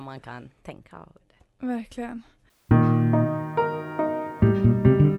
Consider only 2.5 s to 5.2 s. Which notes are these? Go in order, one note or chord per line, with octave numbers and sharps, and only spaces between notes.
A#2 D#3
D#4
A#4
D#4
A2 G3
A#2
C3 G3
D3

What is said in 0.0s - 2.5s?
man kan tänka. Verkligen.